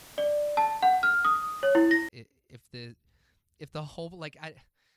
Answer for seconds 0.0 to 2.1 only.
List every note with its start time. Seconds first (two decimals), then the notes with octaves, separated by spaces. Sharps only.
0.18 D5
0.57 A5
0.83 F#5
1.03 F6
1.25 D#6
1.63 C#5
1.75 E4
1.91 A#6